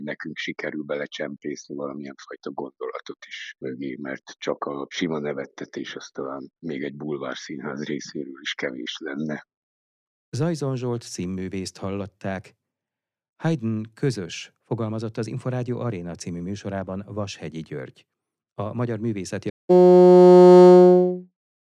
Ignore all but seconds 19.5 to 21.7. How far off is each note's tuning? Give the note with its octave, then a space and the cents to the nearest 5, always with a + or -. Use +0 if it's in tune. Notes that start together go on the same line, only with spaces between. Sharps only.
F#3 -45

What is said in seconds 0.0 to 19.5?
nekünk sikerül belecsempészni valamilyen fajta gondolatot is mögé, mert csak a sima nevettetés az talán még egy bulvár színház részéről is kevés lenne. Zajzon Zsolt színművészt hallották. Haydn közös, fogalmazott az Inforádió Aréna című műsorában Vashegyi György. A Magyar Művészeti